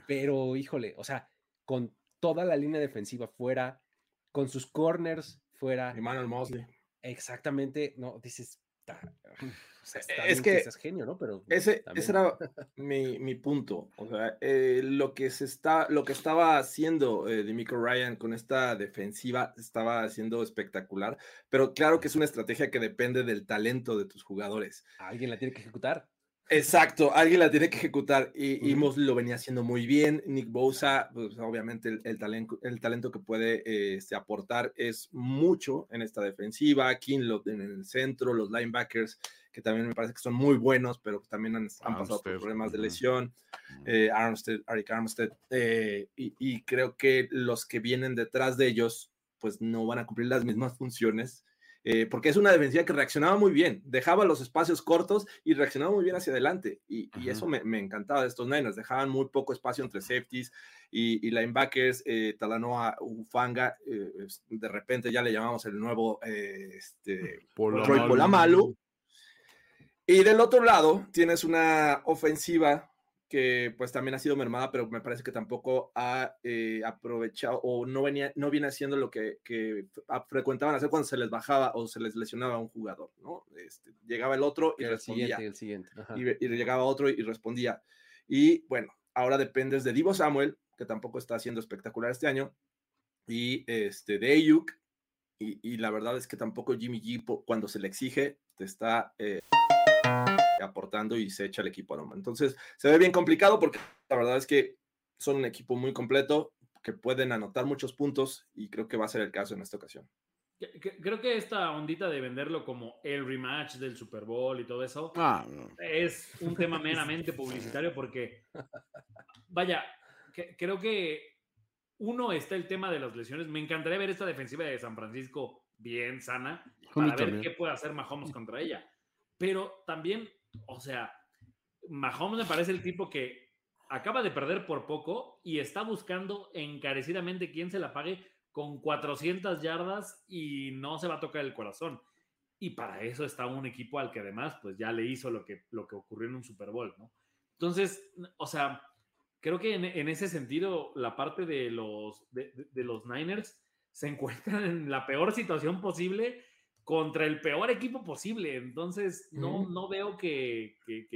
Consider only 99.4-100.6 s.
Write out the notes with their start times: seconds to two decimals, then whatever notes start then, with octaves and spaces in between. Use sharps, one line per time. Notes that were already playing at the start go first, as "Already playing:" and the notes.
99.52 A#5
99.70 F5
99.87 D#5
100.04 B2
100.27 G3
100.38 F5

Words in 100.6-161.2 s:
aportando y se echa el equipo a Entonces, se ve bien complicado porque la verdad es que son un equipo muy completo, que pueden anotar muchos puntos y creo que va a ser el caso en esta ocasión. Creo que esta ondita de venderlo como el rematch del Super Bowl y todo eso ah, es un tema meramente publicitario porque, vaya, creo que uno está el tema de las lesiones. Me encantaría ver esta defensiva de San Francisco bien sana para ver qué puede hacer Mahomes contra ella. Pero también, o sea, Mahomes me parece el tipo que acaba de perder por poco y está buscando encarecidamente quién se la pague con 400 yardas y no se va a tocar el corazón. Y para eso está un equipo al que además pues ya le hizo lo que, lo que ocurrió en un Super Bowl, ¿no? Entonces, o sea, creo que en, ese sentido la parte de los, de los Niners se encuentran en la peor situación posible contra el peor equipo posible. Entonces, no, no veo que,